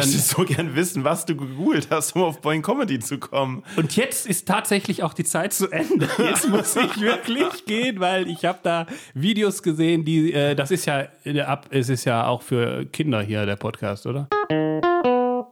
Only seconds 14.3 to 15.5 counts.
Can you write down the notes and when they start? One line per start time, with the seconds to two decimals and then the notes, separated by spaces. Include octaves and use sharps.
14.32 G#4
14.50 D#3
14.83 F4
15.04 B3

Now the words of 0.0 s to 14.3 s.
möchte so gern wissen, was du gegoogelt hast, um auf Boing Comedy zu kommen. Und jetzt ist tatsächlich auch die Zeit zu Ende. Jetzt muss ich wirklich gehen, weil ich habe da Videos gesehen, die, äh, das ist ja, äh, ab, es ist ja auch für Kinder hier der Podcast, oder?